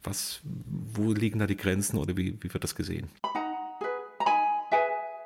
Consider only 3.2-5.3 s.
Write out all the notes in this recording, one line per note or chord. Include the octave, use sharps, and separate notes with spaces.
B5
D#4 F#5 A#5
G#4 B4
A#5
D#4 G#5 B5
G#4 B4 E5 G#5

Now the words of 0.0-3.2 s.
Was, wo liegen da die Grenzen oder wie, wie wird das gesehen?